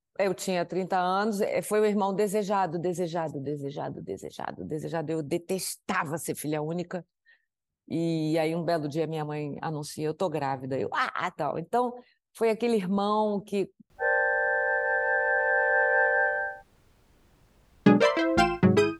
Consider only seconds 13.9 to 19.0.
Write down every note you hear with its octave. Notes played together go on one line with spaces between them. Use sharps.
A#4 C5 D5 G5 A5
B2 D3 F#3 G#3 D4 G#4
A#4 C5 D5 E5 B5 C6
E4 C5 E5
A1 F4 F5 G5 C6 E7
G#2 C3 F#3
G#1 E4 G#4 D#6 G6 D#7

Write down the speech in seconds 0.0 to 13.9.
Eu tinha 30 anos, é, foi o irmão desejado, desejado, desejado, desejado, desejado. Eu detestava ser filha única. E aí um belo dia minha mãe anuncia, eu tô grávida. Eu, ah, tal. Então, foi aquele irmão que